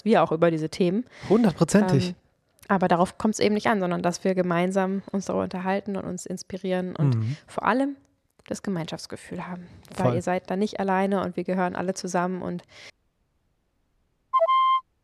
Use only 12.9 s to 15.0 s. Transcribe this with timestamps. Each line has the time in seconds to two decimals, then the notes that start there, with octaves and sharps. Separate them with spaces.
14.34 C6
14.40 E5
14.47 C6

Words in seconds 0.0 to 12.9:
wir auch über diese Themen. Hundertprozentig. Ähm, aber darauf kommt es eben nicht an, sondern dass wir gemeinsam uns darüber unterhalten und uns inspirieren und vor allem das Gemeinschaftsgefühl haben. Weil Voll. ihr seid da nicht alleine und wir gehören alle zusammen und